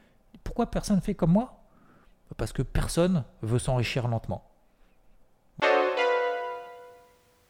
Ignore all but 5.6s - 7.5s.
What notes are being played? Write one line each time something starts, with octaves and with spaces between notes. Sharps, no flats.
D4 F#4 A4 C5 C#5 D#5
B4 F5 B5